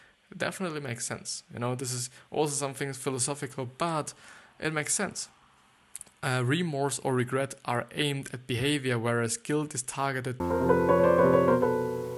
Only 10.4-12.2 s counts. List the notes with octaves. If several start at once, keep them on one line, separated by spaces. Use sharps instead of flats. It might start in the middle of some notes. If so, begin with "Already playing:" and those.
Already playing: F2
A#4 C5
C3 F3
A4 B4
F2 B4 C#5
C#5
C5 D5
F3 B4 C#5
C3
B4 C#5
B2 A#4 C5
A4 B4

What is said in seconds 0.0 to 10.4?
definitely makes sense. You know, this is also something philosophical, but it makes sense. Uh, remorse or regret are aimed at behavior, whereas guilt is targeted